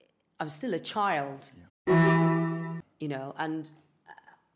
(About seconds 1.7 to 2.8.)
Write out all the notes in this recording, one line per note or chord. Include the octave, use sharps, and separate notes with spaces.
E3 F#4
G4